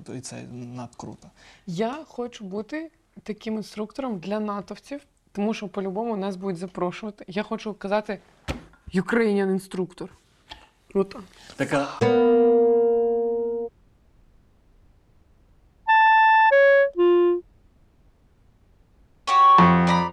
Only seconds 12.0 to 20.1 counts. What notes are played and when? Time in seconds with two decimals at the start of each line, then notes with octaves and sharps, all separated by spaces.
12.01 A#3 B3
15.89 A5
16.51 C#5
16.97 F4
19.27 F#4 G4 C#5
19.58 F2
19.87 D5 A#5 B5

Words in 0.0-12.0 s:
От, і це надкруто. Я хочу бути таким інструктором для натовців, тому що по-любому нас будуть запрошувати. Я хочу казати Ukrainian інструктор. От. Така,